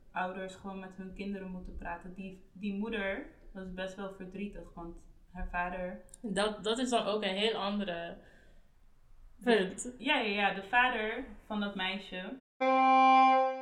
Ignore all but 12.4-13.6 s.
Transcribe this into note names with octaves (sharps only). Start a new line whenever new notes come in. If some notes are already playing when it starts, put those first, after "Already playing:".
C4